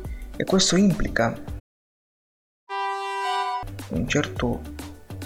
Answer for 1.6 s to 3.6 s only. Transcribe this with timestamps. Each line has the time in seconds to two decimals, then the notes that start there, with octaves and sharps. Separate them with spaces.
2.69 G4 B5
3.22 F#5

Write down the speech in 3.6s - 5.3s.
un certo